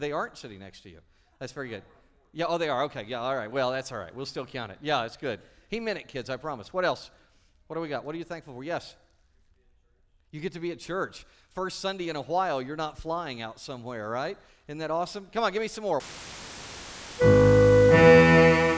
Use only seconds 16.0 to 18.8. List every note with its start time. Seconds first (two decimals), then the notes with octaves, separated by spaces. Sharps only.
17.20 G#1 B4
17.92 E2 E3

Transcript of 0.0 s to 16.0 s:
And they aren't sitting next to you. That's very good. Yeah, oh, they are. Okay. Yeah, all right. Well, that's all right. We'll still count it. Yeah, it's good. He meant it, kids, I promise. What else? What do we got? What are you thankful for? Yes. You get to be at church. First Sunday in a while, you're not flying out somewhere, right? Isn't that awesome? Come on, give me some more.